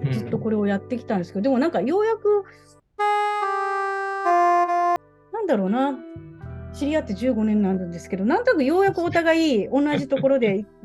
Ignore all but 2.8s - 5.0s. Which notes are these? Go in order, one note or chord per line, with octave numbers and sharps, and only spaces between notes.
G#4
G4
F4
F4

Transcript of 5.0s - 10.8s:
なんだろうな 知り合って15年なんですけど、なんとなくようやくお互い同じところで